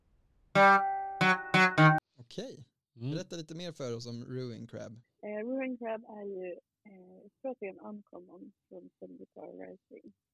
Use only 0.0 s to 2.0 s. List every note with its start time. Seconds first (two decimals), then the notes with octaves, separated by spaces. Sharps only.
0.55 G3
1.21 F#3
1.54 F#3
1.78 D#3